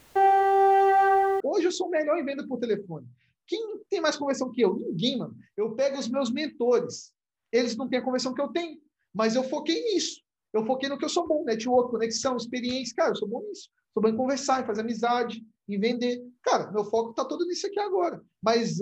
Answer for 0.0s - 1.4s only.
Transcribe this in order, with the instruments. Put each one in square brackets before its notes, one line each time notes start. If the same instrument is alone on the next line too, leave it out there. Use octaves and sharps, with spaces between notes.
[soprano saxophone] G4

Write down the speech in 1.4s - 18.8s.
hoje eu sou o melhor em venda por telefone. Quem tem mais conversão que eu? Ninguém, mano. Eu pego os meus mentores. Eles não têm a conversão que eu tenho. Mas eu foquei nisso. Eu foquei no que eu sou bom. Network, conexão, experiência. Cara, eu sou bom nisso. Sou bom em conversar, em fazer amizade, em vender. Cara, meu foco está todo nisso aqui agora. Mas